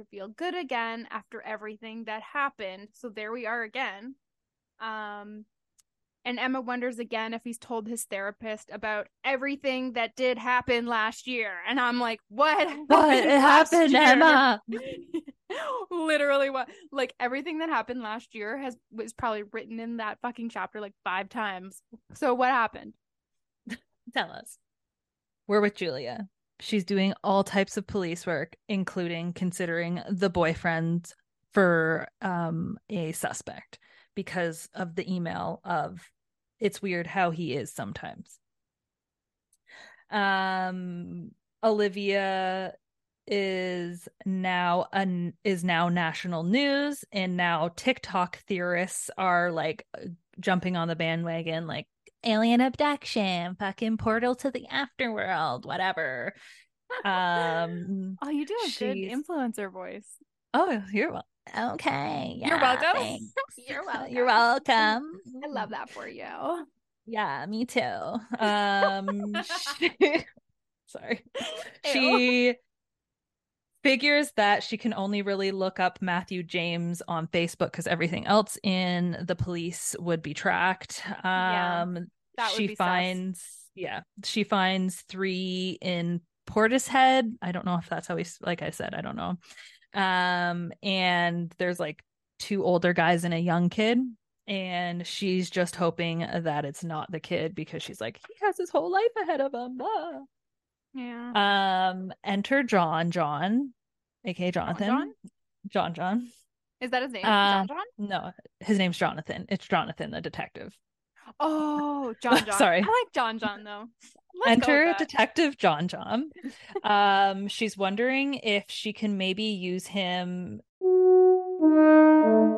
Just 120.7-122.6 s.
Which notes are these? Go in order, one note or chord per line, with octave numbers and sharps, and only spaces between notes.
F#4
D#4
A3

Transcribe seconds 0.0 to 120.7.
feel good again after everything that happened. So there we are again. Um and Emma wonders again if he's told his therapist about everything that did happen last year. And I'm like, what? What happened, year? Emma? Literally what like everything that happened last year has was probably written in that fucking chapter like five times. So what happened? Tell us. We're with Julia. She's doing all types of police work, including considering the boyfriend for um, a suspect because of the email of it's weird how he is sometimes. Um, Olivia is now an is now national news and now TikTok theorists are like jumping on the bandwagon like alien abduction, fucking portal to the afterworld, whatever. Um, oh, you do a she's... good influencer voice. Oh, you're well. Okay. Yeah, you're welcome. You're welcome. You're welcome. I love that for you. Yeah, me too. Um, she... sorry. Ew. She figures that she can only really look up Matthew James on Facebook because everything else in the police would be tracked. Um, yeah, she finds, sus. yeah, she finds three in Portishead. I don't know if that's how we, like I said, I don't know. Um, and there's like two older guys and a young kid. And she's just hoping that it's not the kid because she's like, he has his whole life ahead of him. Yeah. Um, enter John. John aka Jonathan. John John. John. Is that his name? Uh, John John? No, his name's Jonathan. It's Jonathan, the detective. Oh, John John. Sorry. I like John John though. Let's Enter. Detective John John. Um, she's wondering if she can maybe use him